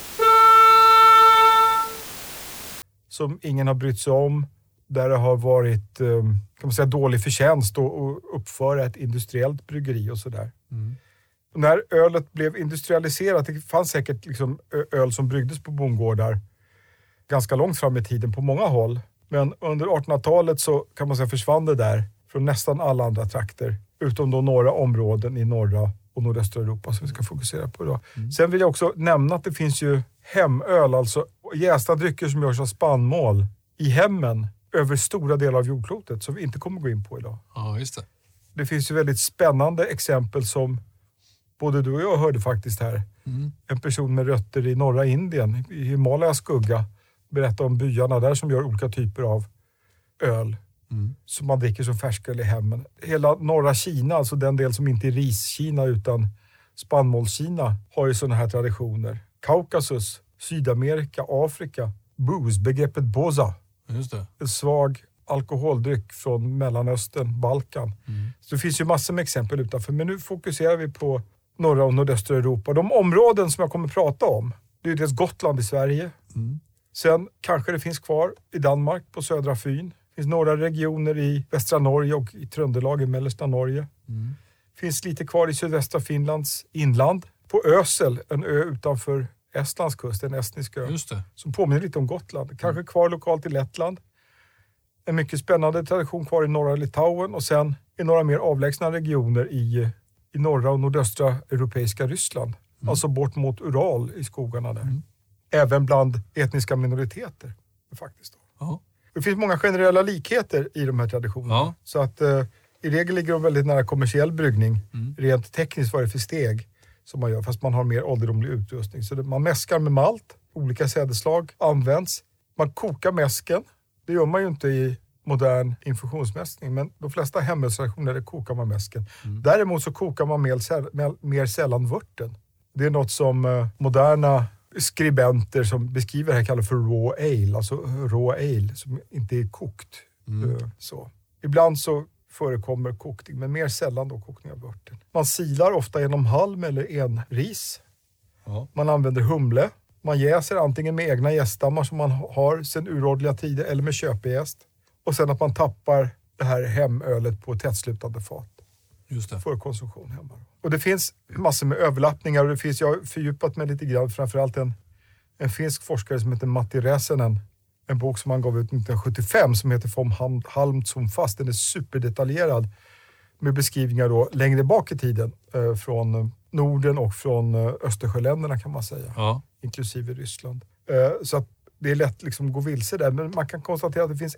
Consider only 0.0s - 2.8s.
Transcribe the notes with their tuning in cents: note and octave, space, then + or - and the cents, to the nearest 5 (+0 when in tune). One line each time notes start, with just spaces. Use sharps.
A4 +25